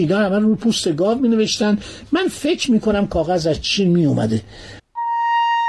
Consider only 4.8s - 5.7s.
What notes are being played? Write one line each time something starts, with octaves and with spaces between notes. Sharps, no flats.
A#5